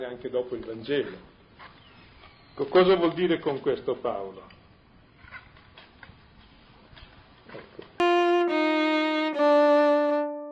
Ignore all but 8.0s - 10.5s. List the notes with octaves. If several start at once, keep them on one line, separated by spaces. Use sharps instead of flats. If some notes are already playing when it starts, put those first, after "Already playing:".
Already playing: F4
D#4
D4